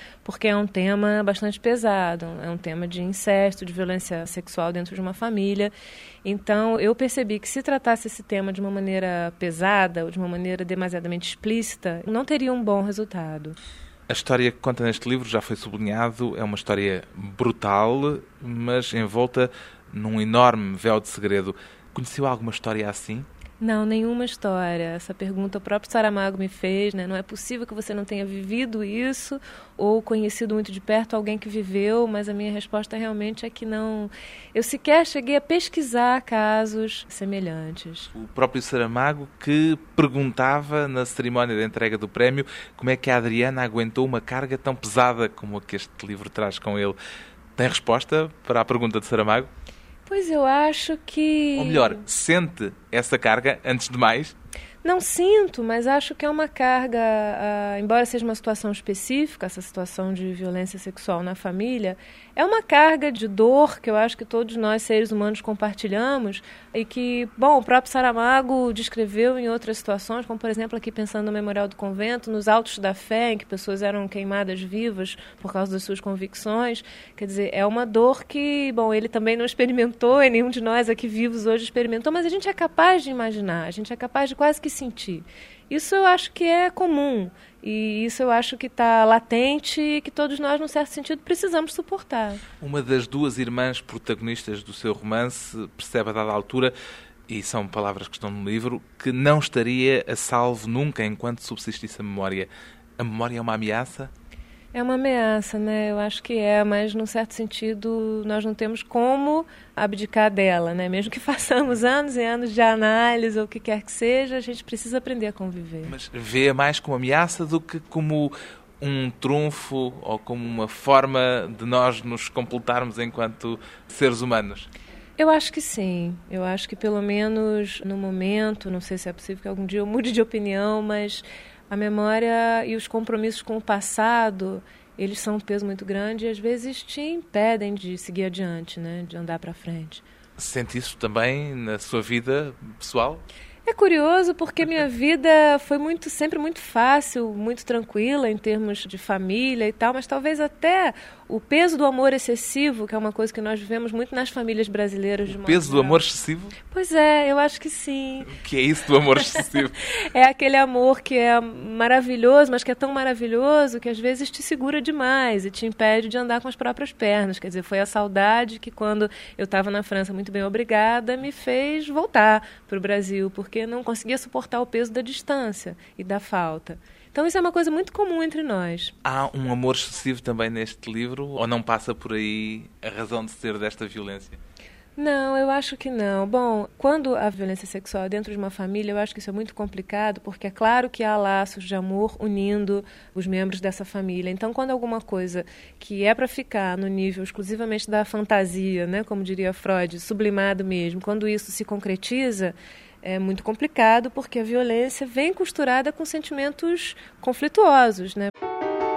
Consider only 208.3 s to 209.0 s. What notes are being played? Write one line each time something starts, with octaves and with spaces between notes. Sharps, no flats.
F#4 A4
D#4 G4
F#4 A4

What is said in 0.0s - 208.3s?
porque é um tema bastante pesado, é um tema de incesto, de violência sexual dentro de uma família. Então eu percebi que se tratasse esse tema de uma maneira pesada, ou de uma maneira demasiadamente explícita, não teria um bom resultado. A história que conta neste livro, já foi sublinhado, é uma história brutal, mas envolta num enorme véu de segredo. Conheceu alguma história assim? Não, nenhuma história. Essa pergunta o próprio Saramago me fez, né? Não é possível que você não tenha vivido isso ou conhecido muito de perto alguém que viveu, mas a minha resposta realmente é que não. Eu sequer cheguei a pesquisar casos semelhantes. O próprio Saramago que perguntava na cerimónia de entrega do prémio como é que a Adriana aguentou uma carga tão pesada como a que este livro traz com ele. Tem resposta para a pergunta de Saramago? Pois eu acho que. Ou melhor, sente essa carga antes de mais? Não sinto, mas acho que é uma carga, uh, embora seja uma situação específica, essa situação de violência sexual na família, é uma carga de dor que eu acho que todos nós seres humanos compartilhamos e que, bom, o próprio Saramago descreveu em outras situações, como por exemplo aqui pensando no Memorial do Convento, nos autos da fé, em que pessoas eram queimadas vivas por causa das suas convicções. Quer dizer, é uma dor que, bom, ele também não experimentou e nenhum de nós aqui vivos hoje experimentou, mas a gente é capaz de imaginar, a gente é capaz de quase que sentir. Isso eu acho que é comum e isso eu acho que está latente e que todos nós, num certo sentido, precisamos suportar. Uma das duas irmãs protagonistas do seu romance percebe a dada altura e são palavras que estão no livro, que não estaria a salvo nunca enquanto subsistisse a memória. A memória é uma ameaça? É uma ameaça, né? Eu acho que é, mas num certo sentido nós não temos como abdicar dela, né? Mesmo que façamos anos e anos de análise ou o que quer que seja, a gente precisa aprender a conviver. Mas vê mais como ameaça do que como um trunfo ou como uma forma de nós nos completarmos enquanto seres humanos? Eu acho que sim. Eu acho que pelo menos no momento, não sei se é possível que algum dia eu mude de opinião, mas a memória e os compromissos com o passado, eles são um peso muito grande e às vezes te impedem de seguir adiante, né, de andar para frente. Sente isso também na sua vida pessoal? É curioso porque minha vida foi muito sempre muito fácil, muito tranquila em termos de família e tal, mas talvez até o peso do amor excessivo, que é uma coisa que nós vivemos muito nas famílias brasileiras. De o peso do amor excessivo? Pois é, eu acho que sim. O que é isso do amor excessivo? é aquele amor que é maravilhoso, mas que é tão maravilhoso que às vezes te segura demais e te impede de andar com as próprias pernas. Quer dizer, foi a saudade que quando eu estava na França muito bem obrigada me fez voltar para o Brasil, porque não conseguia suportar o peso da distância e da falta. Então isso é uma coisa muito comum entre nós. Há um amor excessivo também neste livro ou não passa por aí a razão de ser desta violência? Não, eu acho que não. Bom, quando a violência sexual é dentro de uma família, eu acho que isso é muito complicado, porque é claro que há laços de amor unindo os membros dessa família. Então, quando alguma coisa que é para ficar no nível exclusivamente da fantasia, né, como diria Freud, sublimado mesmo, quando isso se concretiza, é muito complicado porque a violência vem costurada com sentimentos conflituosos, né?